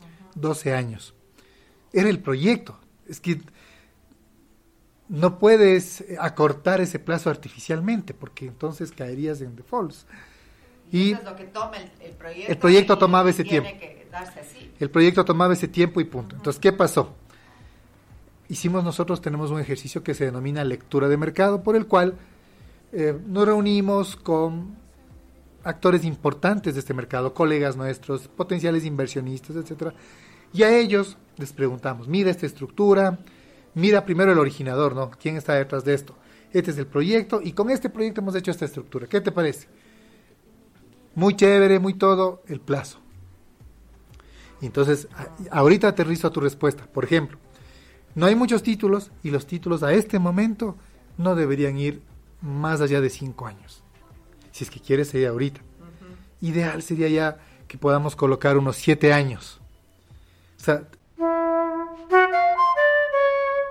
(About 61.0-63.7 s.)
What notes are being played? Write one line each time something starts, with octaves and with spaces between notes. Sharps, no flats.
E4
F#4
F5
C6
D5
C#5